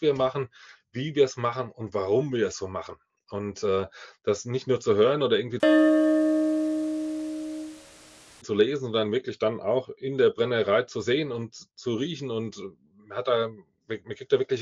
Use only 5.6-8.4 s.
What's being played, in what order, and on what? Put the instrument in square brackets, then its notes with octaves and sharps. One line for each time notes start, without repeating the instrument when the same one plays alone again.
[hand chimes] D#4 C#5 D#5